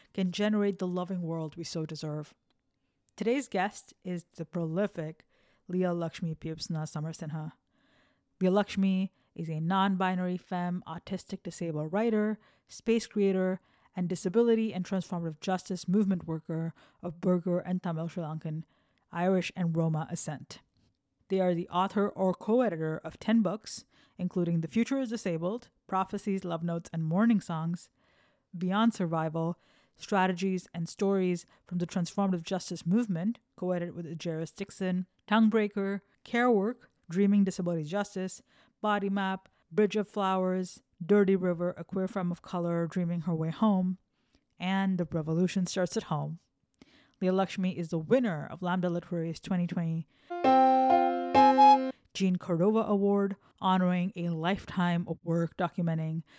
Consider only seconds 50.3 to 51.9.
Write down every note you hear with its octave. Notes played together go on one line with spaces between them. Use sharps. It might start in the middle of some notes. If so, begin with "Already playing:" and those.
Already playing: F4
C4 G5
F4
C4 G#5
G#5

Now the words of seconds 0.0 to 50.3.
can generate the loving world we so deserve. Today's guest is the prolific Leah Lakshmi Piepzna Samarasinha. Leah Lakshmi is a non binary femme, autistic disabled writer, space creator, and disability and transformative justice movement worker of Burgher and Tamil Sri Lankan Irish, and Roma Ascent. They are the author or co editor of 10 books, including The Future is Disabled, Prophecies, Love Notes, and Mourning Songs, Beyond Survival, Strategies and Stories from the Transformative Justice Movement, co edited with Ejeris Dixon, Tonguebreaker, Care Work, Dreaming Disability Justice, Body Map, Bridge of Flowers, Dirty River, A Queer Femme of Color Dreaming Her Way Home, and The Revolution Starts at Home. Leah Lakshmi is the winner of Lambda Literary's 2020